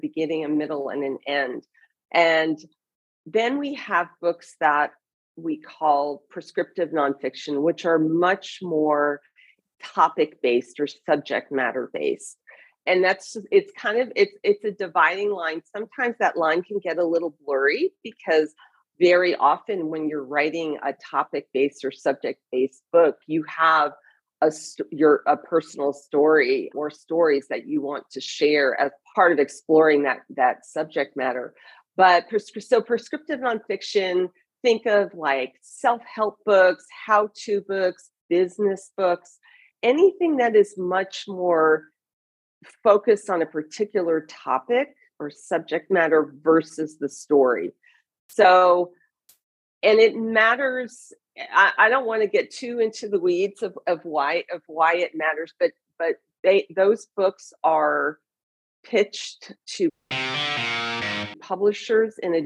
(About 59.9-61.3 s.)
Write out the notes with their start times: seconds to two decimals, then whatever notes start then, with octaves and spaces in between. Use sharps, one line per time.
60.12 C3
60.34 D3
60.57 A#2
61.02 G#2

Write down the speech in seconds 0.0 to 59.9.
beginning, a middle, and an end. And then we have books that we call prescriptive nonfiction, which are much more topic based or subject matter based and that's it's kind of it's it's a dividing line sometimes that line can get a little blurry because very often when you're writing a topic based or subject based book you have a your a personal story or stories that you want to share as part of exploring that that subject matter. But so prescriptive nonfiction think of like self-help books how-to books business books anything that is much more focused on a particular topic or subject matter versus the story so, and it matters. I, I don't want to get too into the weeds of, of why of why it matters, but but they those books are pitched to